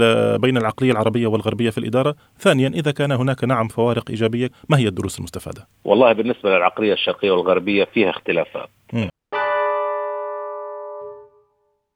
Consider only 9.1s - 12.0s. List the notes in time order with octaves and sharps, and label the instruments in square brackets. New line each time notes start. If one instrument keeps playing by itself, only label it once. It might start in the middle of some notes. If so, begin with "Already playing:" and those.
[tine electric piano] G#4 D5 A5 B5 D6 F#6